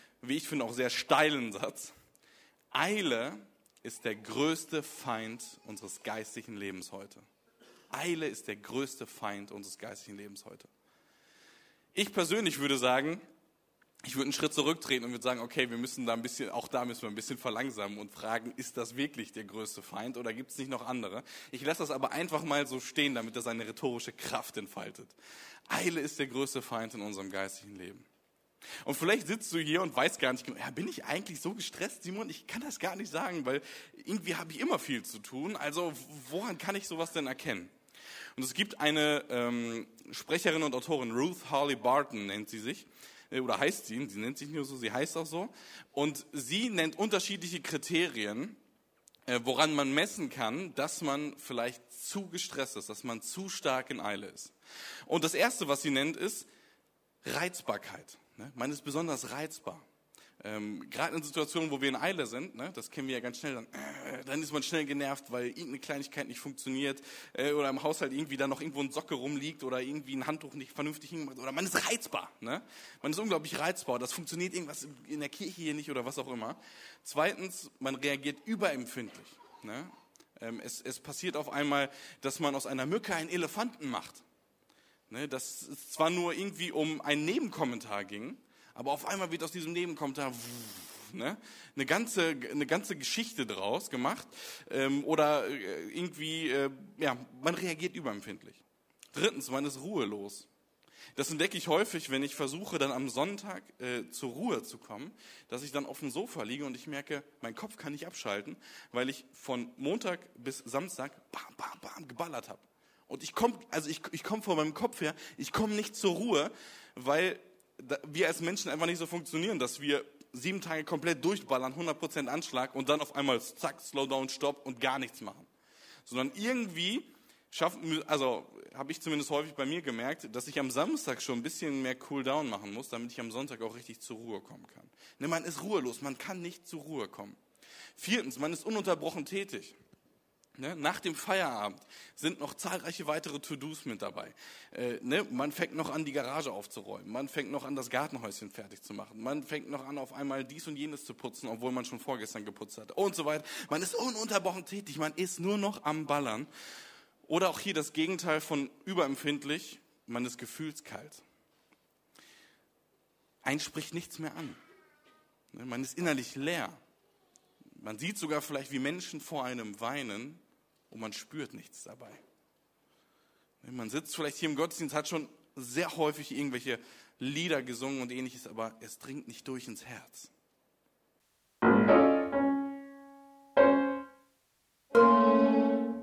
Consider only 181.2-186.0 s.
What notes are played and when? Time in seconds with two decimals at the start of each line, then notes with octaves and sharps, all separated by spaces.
181.62 A#1 G#2
181.88 C#4 D#4 F4 A4 D5 D#5
182.32 C#4
183.57 C#4 C5
184.95 A3 A#3 C#4 A#4 C6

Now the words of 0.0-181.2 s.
wie ich finde, auch sehr steilen Satz. Eile ist der größte Feind unseres geistlichen Lebens heute. Eile ist der größte Feind unseres geistlichen Lebens heute. Ich persönlich würde sagen, ich würde einen Schritt zurücktreten und würde sagen, okay, wir müssen da ein bisschen, auch da müssen wir ein bisschen verlangsamen und fragen, ist das wirklich der größte Feind oder gibt es nicht noch andere? Ich lasse das aber einfach mal so stehen, damit das eine rhetorische Kraft entfaltet. Eile ist der größte Feind in unserem geistigen Leben. Und vielleicht sitzt du hier und weißt gar nicht genau, ja, bin ich eigentlich so gestresst, Simon? Ich kann das gar nicht sagen, weil irgendwie habe ich immer viel zu tun. Also woran kann ich sowas denn erkennen? Und es gibt eine ähm, Sprecherin und Autorin, Ruth Harley Barton nennt sie sich, äh, oder heißt sie, sie nennt sich nur so, sie heißt auch so. Und sie nennt unterschiedliche Kriterien, äh, woran man messen kann, dass man vielleicht zu gestresst ist, dass man zu stark in Eile ist. Und das erste, was sie nennt, ist Reizbarkeit. Ne? Man ist besonders reizbar. Ähm, Gerade in Situationen, wo wir in Eile sind, ne, das kennen wir ja ganz schnell, dann, äh, dann ist man schnell genervt, weil irgendeine Kleinigkeit nicht funktioniert äh, oder im Haushalt irgendwie da noch irgendwo ein Socke rumliegt oder irgendwie ein Handtuch nicht vernünftig hingemacht oder man ist reizbar. Ne? Man ist unglaublich reizbar. Das funktioniert irgendwas in der Kirche hier nicht oder was auch immer. Zweitens, man reagiert überempfindlich. Ne? Ähm, es, es passiert auf einmal, dass man aus einer Mücke einen Elefanten macht. Ne? Dass es zwar nur irgendwie um einen Nebenkommentar ging, aber auf einmal wird aus diesem Nebenkommentar ne, eine ganze eine ganze Geschichte draus gemacht ähm, oder äh, irgendwie äh, ja man reagiert überempfindlich. Drittens, man ist ruhelos. Das entdecke ich häufig, wenn ich versuche, dann am Sonntag äh, zur Ruhe zu kommen, dass ich dann auf dem Sofa liege und ich merke, mein Kopf kann nicht abschalten, weil ich von Montag bis Samstag bam, bam, bam geballert habe. Und ich komme, also ich, ich komme vor meinem Kopf her, ich komme nicht zur Ruhe, weil wir als Menschen einfach nicht so funktionieren, dass wir sieben Tage komplett durchballern, 100% Anschlag und dann auf einmal zack, Slowdown, Stopp und gar nichts machen. Sondern irgendwie schaffen, also habe ich zumindest häufig bei mir gemerkt, dass ich am Samstag schon ein bisschen mehr Cooldown machen muss, damit ich am Sonntag auch richtig zur Ruhe kommen kann. Ne, man ist ruhelos, man kann nicht zur Ruhe kommen. Viertens, man ist ununterbrochen tätig. Ne? Nach dem Feierabend sind noch zahlreiche weitere To-Dos mit dabei. Äh, ne? Man fängt noch an, die Garage aufzuräumen. Man fängt noch an, das Gartenhäuschen fertig zu machen. Man fängt noch an, auf einmal dies und jenes zu putzen, obwohl man schon vorgestern geputzt hat. Und so weiter. Man ist ununterbrochen tätig. Man ist nur noch am Ballern. Oder auch hier das Gegenteil von überempfindlich. Man ist gefühlskalt. Ein spricht nichts mehr an. Ne? Man ist innerlich leer. Man sieht sogar vielleicht, wie Menschen vor einem weinen, und man spürt nichts dabei. Man sitzt vielleicht hier im Gottesdienst, hat schon sehr häufig irgendwelche Lieder gesungen und ähnliches, aber es dringt nicht durch ins Herz.